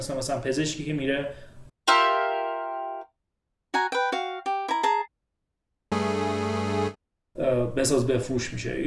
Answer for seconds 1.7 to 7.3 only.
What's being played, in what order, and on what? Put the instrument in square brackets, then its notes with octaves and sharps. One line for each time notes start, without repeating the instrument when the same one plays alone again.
[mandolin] F4 G4 A#4 E5
[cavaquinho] F#4 F#5 G#5 A#5
B4 G5
F#4 F5
G4
E4 A#5
G#4 A5 A#5
[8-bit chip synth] G2 A3 G#4